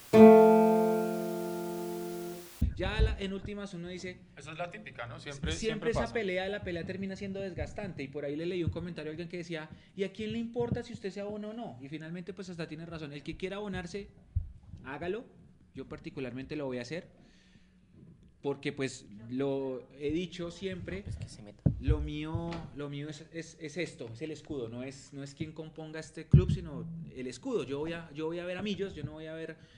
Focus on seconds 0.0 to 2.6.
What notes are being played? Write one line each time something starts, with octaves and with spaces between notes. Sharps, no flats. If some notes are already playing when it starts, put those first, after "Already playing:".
F3 A3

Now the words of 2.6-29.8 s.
Ya la- en últimas uno dice, Esa es la típica, ¿no? Siempre, siempre, siempre, esa pasa. pelea, la pelea termina siendo desgastante. Y por ahí le leí un comentario a alguien que decía, ¿y a quién le importa si usted se abona o no? Y finalmente, pues hasta tiene razón. El que quiera abonarse, hágalo. Yo particularmente lo voy a hacer. Porque pues lo he dicho siempre, Pues que se meta. lo mío, lo mío es, es- es esto, es el escudo, no es, no es quien componga este club, sino el escudo. Yo voy, a, yo voy a ver a Millos, yo no voy a ver